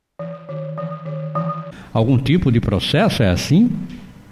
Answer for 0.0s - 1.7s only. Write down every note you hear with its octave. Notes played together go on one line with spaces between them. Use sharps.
E3
D#3
E3
D#3
E3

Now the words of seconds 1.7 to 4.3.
algum tipo de processo, é assim?